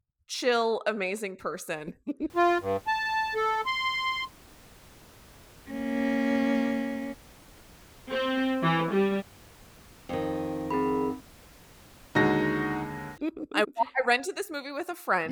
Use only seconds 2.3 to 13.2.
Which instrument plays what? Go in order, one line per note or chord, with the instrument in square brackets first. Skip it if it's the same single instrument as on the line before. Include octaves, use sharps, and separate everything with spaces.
[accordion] F4
G2
A5
A4
C6
[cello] A#3 C#4
[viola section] C4
E3
G3
[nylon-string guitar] F2 D#3
[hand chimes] C4 A#4 B5 [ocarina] G#4
[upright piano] D#2 D3 G#3 [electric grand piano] D#4 F#4 A#6